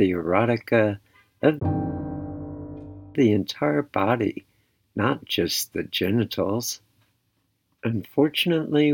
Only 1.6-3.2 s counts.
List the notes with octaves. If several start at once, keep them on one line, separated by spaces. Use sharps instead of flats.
G1 F2 D#3 G5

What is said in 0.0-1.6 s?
the erotica of